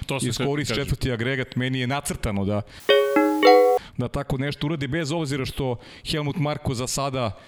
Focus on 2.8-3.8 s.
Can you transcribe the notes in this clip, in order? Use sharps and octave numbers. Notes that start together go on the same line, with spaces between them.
G#4 C#5
D#4
G#4 B4 F#5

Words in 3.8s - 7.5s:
da tako nešto uradi, bez obzira što Helmut Marko za sada